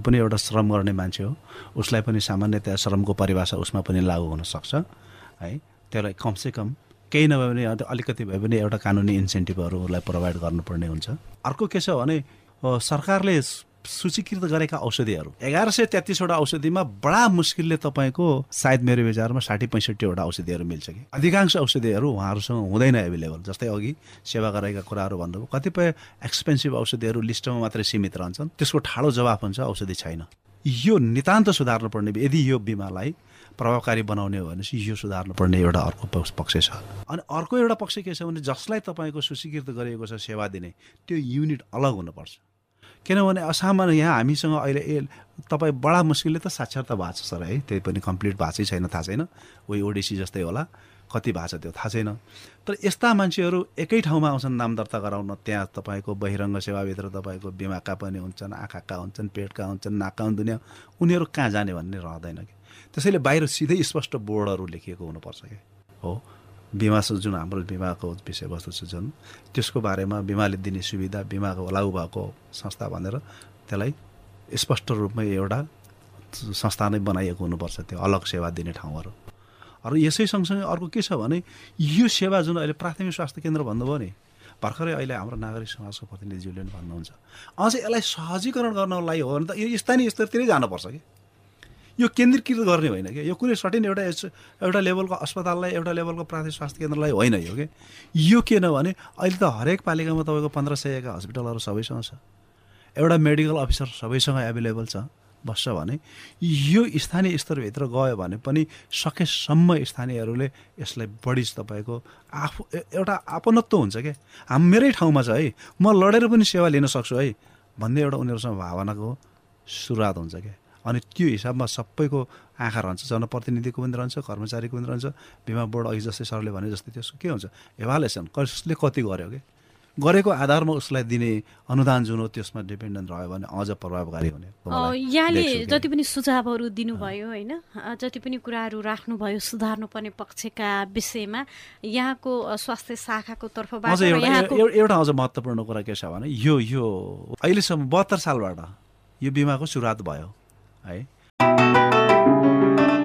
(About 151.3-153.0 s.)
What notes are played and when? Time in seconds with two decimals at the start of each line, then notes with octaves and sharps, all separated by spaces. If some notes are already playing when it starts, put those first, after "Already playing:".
151.40 B2 E4 G4
151.58 B2 F#4 A4
151.74 B2 G4 B4
151.91 A3 F#4 A4
152.09 G3 E4 G4
152.26 C#3
152.43 C#4
152.61 G3
152.78 A3 D4
152.88 A3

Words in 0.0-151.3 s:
पनि एउटा श्रम गर्ने मान्छे हो। उसलाई पनि सामान्यतया श्रमको परिभाषा उसमा पनि लागू हुनसक्छ है। त्यसलाई कमसेकम केही नभए पनि अलिकति भए पनि एउटा कानुनी इन्सेन्टिभहरू उसलाई प्रोभाइड गर्नुपर्ने हुन्छ। अर्को के छ भने सरकारले सूचीकृत गरेका औषधिहरू। एघार सय तेत्तिसवटा औषधिमा बडा मुस्किलले तपाईँको सायद मेरो विचारमा साठी पैँसठीवटा औषधिहरू मिल्छ कि। अधिकांश औषधिहरू उहाँहरूसँग हुँदैन एभाइलेबल जस्तै अघि सेवा गरेका कुराहरू भन्नुभयो। कतिपय एक्सपेन्सिभ औषधिहरू लिस्टमा मात्रै सीमित रहन्छन्। त्यसको ठाडो जवाफ हुन्छ औषधि छैन। यो नितान्त सुधार्नुपर्ने यदि यो बिमालाई प्रभावकारी बनाउने हो भनेपछि यो सुधार्नुपर्ने एउटा अर्को पक्ष छ। अनि अर्को एउटा पक्ष के छ भने जसलाई तपाईँको सूचीकृत गरिएको छ सेवा दिने त्यो युनिट अलग हुनुपर्छ। किनभने असामान्य यहाँ हामीसँग अहिले ए तपाईँ बडा मुस्किलले त साक्षरता भएको छ सर है? त्यही पनि कम्प्लिट भएको छैन थाहा छैन। उही ओडिसी जस्तै होला। कति भएको छ त्यो थाहा छैन। तर यस्ता मान्छेहरू एकै ठाउँमा आउँछन् नाम दर्ता गराउन। त्यहाँ तपाईँको बहिरङ्ग सेवाभित्र तपाईँको बिमाका पनि हुन्छन् आँखाका हुन्छन् पेटका हुन्छन् नाकका दुनियाँ। उनीहरू कहाँ जाने भन्ने रहँदैन कि? त्यसैले बाहिर सिधै स्पष्ट बोर्डहरू लेखिएको हुनुपर्छ कि? हो? बिमा जुन हाम्रो बिमाको विषयवस्तु छ जुन त्यसको बारेमा बिमाले दिने सुविधा बिमाको लागु भएको संस्था भनेर त्यसलाई स्पष्ट रूपमै एउटा संस्था नै बनाइएको हुनुपर्छ त्यो अलग सेवा दिने ठाउँहरू। अरू यसै सँगसँगै अर्को के छ भने यो सेवा जुन अहिले प्राथमिक स्वास्थ्य केन्द्र भन्नुभयो नि भर्खरै अहिले हाम्रो नागरिक समाजको प्रतिनिधिज्यूले भन्नुहुन्छ। अझै यसलाई सहजीकरण गर्नको लागि हो भने त यो स्थानीय स्तरतिरै जानुपर्छ कि? यो केन्द्रीकृत गर्ने होइन क्या? यो कुनै सटिन एउटा एउटा लेभलको अस्पताललाई एउटा लेभलको प्राथमिक स्वास्थ्य केन्द्रलाई होइन यो के यो के भने अहिले त हरेक पालिकामा तपाईँको पन्ध्र सयका हस्पिटलहरू सबैसँग छ। एउटा मेडिकल अफिसर सबैसँग एभाइलेबल छ। बस्छ भने यो स्थानीय स्तरभित्र गयो भने पनि सकेसम्म स्थानीयहरूले यसलाई बढी तपाईँको आफू एउटा आपनत्व हुन्छ क्या? हाम मेरै ठाउँमा छ है। म लडेर पनि सेवा लिन सक्छु है भन्ने एउटा उनीहरूसँग भावनाको सुरुवात हुन्छ क्या? अनि त्यो हिसाबमा सबैको आँखा रहन्छ। जनप्रतिनिधिको पनि रहन्छ कर्मचारीको पनि रहन्छ बिमा बोर्ड अघि जस्तै सरले भने जस्तै त्यसको के हुन्छ? एभालुएसन कसले कति गर्यो कि? गरेको आधारमा उसलाई दिने अनुदान जुन हो त्यसमा डिपेन्डेन्ट रह्यो भने अझ प्रभावकारी हुने यहाँले जति पनि सुझावहरू दिनुभयो होइन जति पनि कुराहरू राख्नुभयो सुधार्नुपर्ने पक्षका विषयमा यहाँको स्वास्थ्य शाखाको तर्फबाट एउटा अझ महत्त्वपूर्ण कुरा के छ भने यो यो अहिलेसम्म बहत्तर सालबाट यो बिमाको सुरुवात भयो। है।